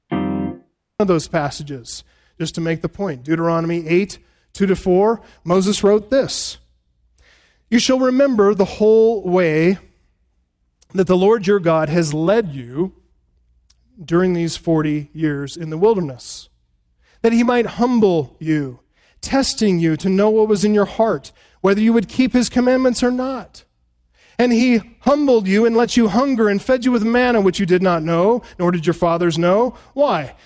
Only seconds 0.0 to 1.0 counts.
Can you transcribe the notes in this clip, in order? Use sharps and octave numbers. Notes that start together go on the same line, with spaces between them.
F2 D#3 G3 C4 F4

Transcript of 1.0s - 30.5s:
of those passages just to make the point. Deuteronomy 8, 2 to 4, Moses wrote this You shall remember the whole way that the Lord your God has led you during these 40 years in the wilderness, that he might humble you testing you to know what was in your heart, whether you would keep his commandments or not. And he humbled you and let you hunger and fed you with manna which you did not know, nor did your fathers know. Why?